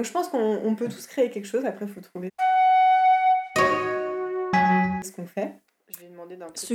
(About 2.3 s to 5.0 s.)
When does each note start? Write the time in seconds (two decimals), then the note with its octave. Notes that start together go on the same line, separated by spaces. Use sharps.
2.39 F#5
3.56 F#4 C#5 D#5
4.53 F#3 G#5 B6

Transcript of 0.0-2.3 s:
je pense qu'on peut tous créer quelque chose, après il faut trouver